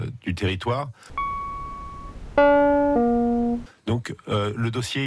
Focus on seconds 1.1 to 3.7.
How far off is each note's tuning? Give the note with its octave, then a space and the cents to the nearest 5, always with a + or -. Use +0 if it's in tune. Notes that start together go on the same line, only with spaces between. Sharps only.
C#6 +15
D4 -40
A#3 +30